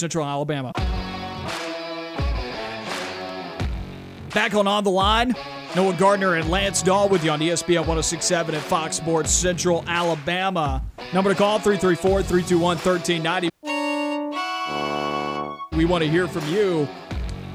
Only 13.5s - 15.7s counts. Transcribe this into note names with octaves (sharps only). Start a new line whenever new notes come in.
D4 C#5 A#5
E4 F#5 C#6
D2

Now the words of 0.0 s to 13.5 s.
Central Alabama. Back on On the Line, Noah Gardner and Lance Dawe with you on ESPN 1067 at Fox Sports Central Alabama. Number to call 334 321 1390.